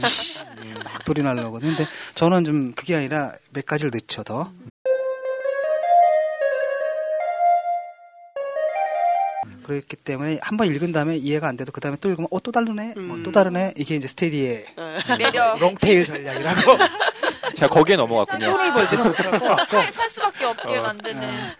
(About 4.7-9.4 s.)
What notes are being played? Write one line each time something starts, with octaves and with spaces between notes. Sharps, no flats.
C5
C5
C5
C#5
D#5
F5
D#5
C#5
C5
C#5
D#5
F5
C#5
D#5
F5
G5
D#5
F5
G5